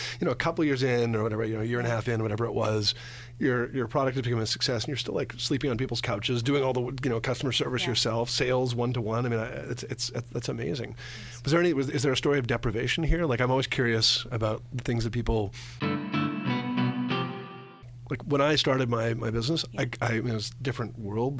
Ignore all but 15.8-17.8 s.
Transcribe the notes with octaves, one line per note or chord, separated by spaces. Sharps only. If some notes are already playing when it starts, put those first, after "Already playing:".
G2 D3 A3 E4
G2 D3 A3 E4
C2 B2 B3
C2 B2 B3
C3 F3 C4 G4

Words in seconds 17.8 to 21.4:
like when I started my, my business, I, I mean, it was a different world.